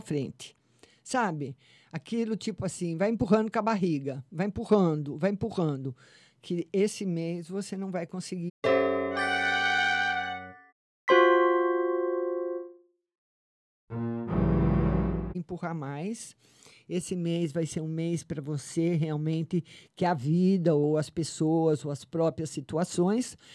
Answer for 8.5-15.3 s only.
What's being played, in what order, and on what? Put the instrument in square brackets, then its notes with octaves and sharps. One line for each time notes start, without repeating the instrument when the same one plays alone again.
[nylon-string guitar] F#2 C5 E5 [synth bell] C#4 G4 A4
[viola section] F#5 [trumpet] G5 [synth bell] D6 A6 B6
[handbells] F4 F#4 C5 C6 B6
[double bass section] A#2
A#1 G2 C#3 E3 F#3 G#3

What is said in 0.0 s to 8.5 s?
frente. Sabe? Aquilo tipo assim, vai empurrando com a barriga, vai empurrando, vai empurrando. Que esse mês você não vai conseguir